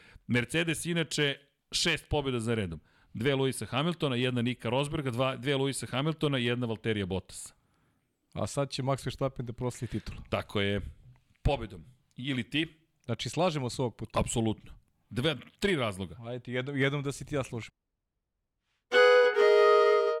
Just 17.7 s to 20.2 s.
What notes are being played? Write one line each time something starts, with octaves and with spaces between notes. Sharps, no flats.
G#4 B4 F#5
G#4 A#4 D#5